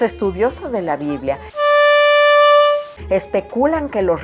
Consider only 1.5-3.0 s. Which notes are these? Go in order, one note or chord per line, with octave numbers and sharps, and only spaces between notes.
D5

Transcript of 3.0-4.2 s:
especulan que los